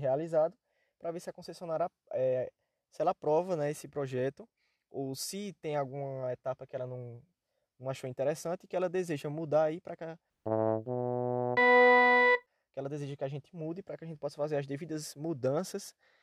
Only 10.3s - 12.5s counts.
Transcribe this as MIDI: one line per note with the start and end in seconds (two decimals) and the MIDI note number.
10.46 10.76 45
10.87 11.54 47
11.57 12.29 59
11.57 12.35 71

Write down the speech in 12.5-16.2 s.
que ela deseja que a gente mude, para que a gente possa fazer as devidas mudanças